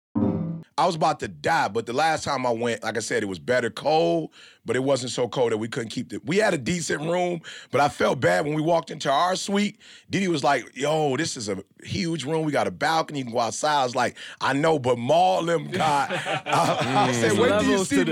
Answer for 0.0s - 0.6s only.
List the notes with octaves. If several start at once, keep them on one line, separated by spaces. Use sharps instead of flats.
G#2
G2
E3